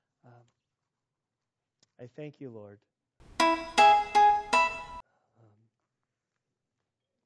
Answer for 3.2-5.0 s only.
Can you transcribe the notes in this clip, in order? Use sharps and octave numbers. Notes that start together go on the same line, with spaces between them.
E4
G#4 E5
G#4
E5 B5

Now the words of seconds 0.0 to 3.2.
um, I thank you, Lord,